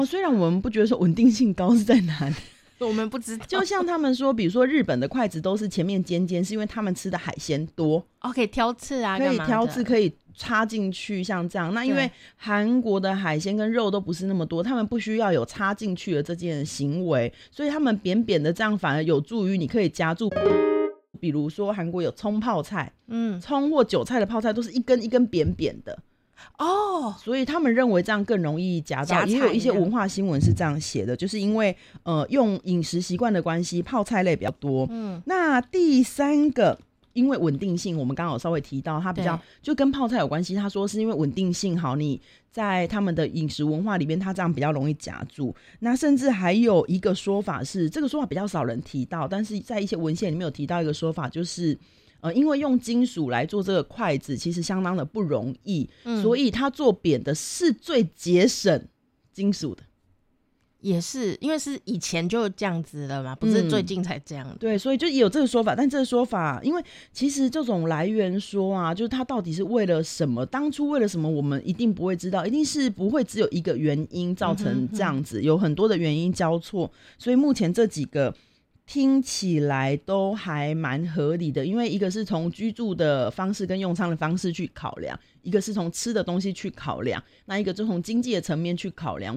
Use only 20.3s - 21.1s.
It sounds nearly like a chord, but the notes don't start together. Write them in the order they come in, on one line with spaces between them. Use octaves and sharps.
C#5 D#5 G4 G#4 D#4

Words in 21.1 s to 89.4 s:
比如说韩国有葱泡菜，嗯，葱或韭菜的泡菜都是一根一根扁扁的哦，所以他们认为这样更容易夹到。也有一些文化新闻是这样写的，就是因为呃用饮食习惯的关系，泡菜类比较多。嗯，那第三个。因为稳定性，我们刚好稍微提到，它比较就跟泡菜有关系。他说是因为稳定性好，你在他们的饮食文化里面，它这样比较容易夹住。那甚至还有一个说法是，这个说法比较少人提到，但是在一些文献里面有提到一个说法，就是呃，因为用金属来做这个筷子，其实相当的不容易，嗯，所以它做扁的是最节省金属的。也是，因为是以前就这样子了嘛，不是最近才这样，嗯。对，所以就有这个说法，但这个说法，因为其实这种来源说啊，就是它到底是为了什么？当初为了什么？我们一定不会知道，一定是不会只有一个原因造成这样子，嗯哼哼，有很多的原因交错。所以目前这几个听起来都还蛮合理的，因为一个是从居住的方式跟用餐的方式去考量，一个是从吃的东西去考量，那一个就从经济的层面去考量。